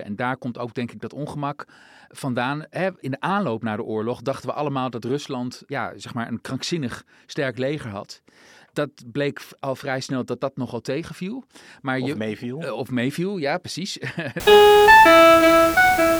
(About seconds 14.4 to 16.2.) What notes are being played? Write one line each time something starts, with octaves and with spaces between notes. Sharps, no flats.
G#4
A5
E4
E4
F#5
E4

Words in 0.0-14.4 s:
En daar komt ook denk ik dat ongemak vandaan. Hè, in de aanloop naar de oorlog dachten we allemaal dat Rusland ja, zeg maar een krankzinnig sterk leger had dat bleek al vrij snel dat dat nogal tegenviel. Maar of meeviel. Uh, of meeviel, ja precies.